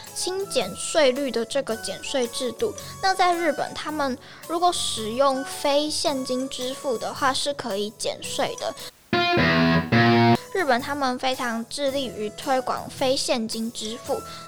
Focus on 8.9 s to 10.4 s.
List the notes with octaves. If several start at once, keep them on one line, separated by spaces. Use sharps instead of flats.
F4
E2
A#2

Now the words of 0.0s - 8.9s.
轻减税率的这个减税制度。那在日本，他们如果使用非现金支付的话，是可以减税的。